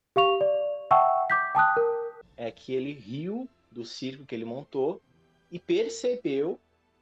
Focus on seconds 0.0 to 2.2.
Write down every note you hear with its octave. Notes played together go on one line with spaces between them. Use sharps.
G4 F5 C#6 F7
D5
E5 F#5 G5 A5 C#6 E6
D6 G6 B6
G5 A5 D#6 F#6
A#4